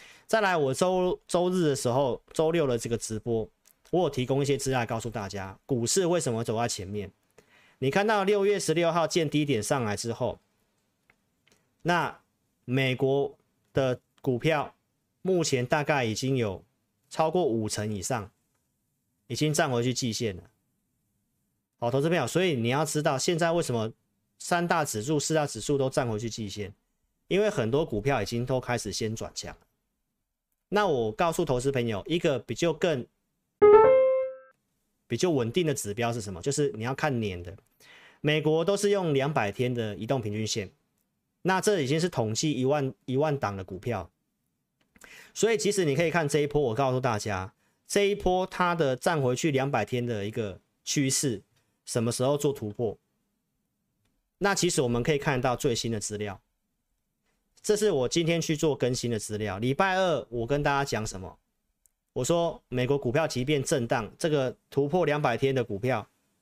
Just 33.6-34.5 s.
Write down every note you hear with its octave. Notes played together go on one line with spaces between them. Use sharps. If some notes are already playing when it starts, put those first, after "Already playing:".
G#4
A4
C5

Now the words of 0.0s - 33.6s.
再来，我周周日的时候，周六的这个直播，我有提供一些资料告诉大家，股市为什么走在前面。你看到六月十六号见低点上来之后，那美国的股票目前大概已经有超过五成以上，已经站回去季线了。好，投资朋友，所以你要知道现在为什么三大指数、四大指数都站回去季线，因为很多股票已经都开始先转强。那我告诉投资朋友，一个比较更